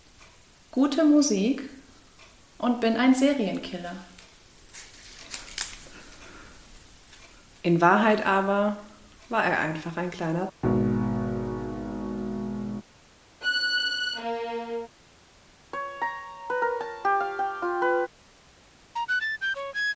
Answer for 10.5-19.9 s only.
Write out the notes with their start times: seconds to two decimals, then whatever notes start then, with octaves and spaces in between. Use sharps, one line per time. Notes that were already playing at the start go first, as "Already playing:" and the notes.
10.63 G#1 B2
13.44 F#6
14.21 A#3
15.73 C#5
16.02 A#5
16.50 B4
16.62 A#4
16.81 A5
17.05 G4
17.20 F5
17.39 G5
17.62 F4
17.82 B4
18.95 A#5
19.09 F#6
19.21 A6
19.42 G6
19.56 C#5
19.74 G#6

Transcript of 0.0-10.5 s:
gute Musik und bin ein Serienkiller. In Wahrheit aber war er einfach ein kleiner